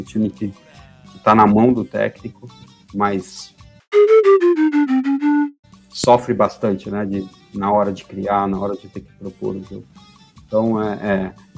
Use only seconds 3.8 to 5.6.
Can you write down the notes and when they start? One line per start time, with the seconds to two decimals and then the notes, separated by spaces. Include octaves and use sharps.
3.93 G#4
4.08 A4
4.24 G4
4.41 F4
4.56 D#4
4.72 D4
4.88 C4
5.04 C#4
5.20 D4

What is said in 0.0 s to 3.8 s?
time que está na mão do técnico, mas